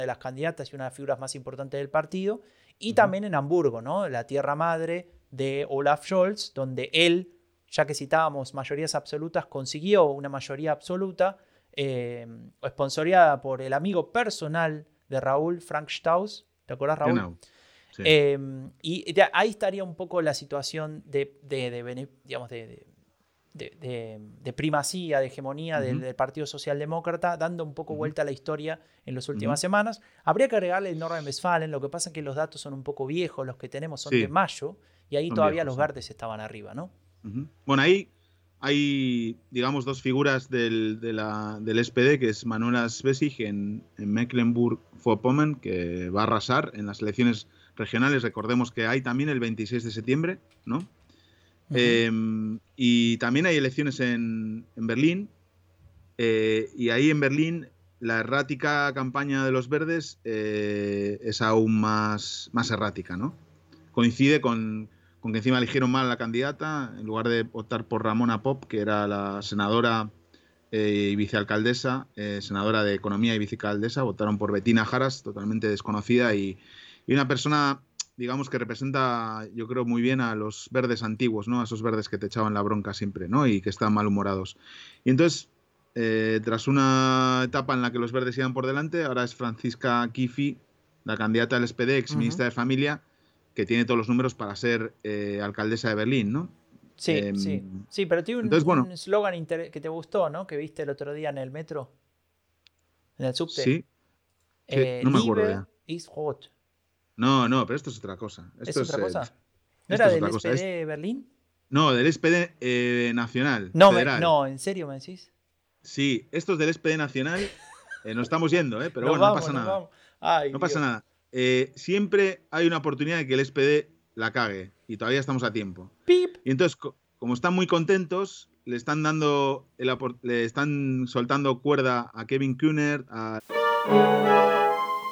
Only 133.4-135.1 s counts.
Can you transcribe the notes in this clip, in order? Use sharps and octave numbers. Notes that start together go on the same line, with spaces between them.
A#4 D5
D3 G#3 G#4 B4 C#5 F#5
G#4 B4 D5 E5 G#5
C6